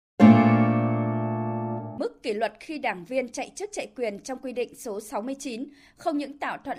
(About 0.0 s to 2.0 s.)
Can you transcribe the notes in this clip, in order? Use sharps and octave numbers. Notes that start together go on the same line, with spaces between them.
A#2 A3 D4 C5 F5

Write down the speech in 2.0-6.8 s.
mức kỷ luật khi đảng viên chạy chức chạy quyền trong quy định số 69, không những tạo thuận